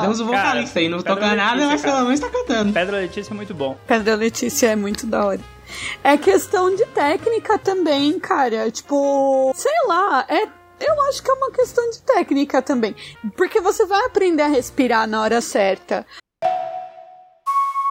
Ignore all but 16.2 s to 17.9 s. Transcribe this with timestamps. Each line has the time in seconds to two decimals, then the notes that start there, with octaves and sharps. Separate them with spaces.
16.42 E5 F#5
17.47 C#6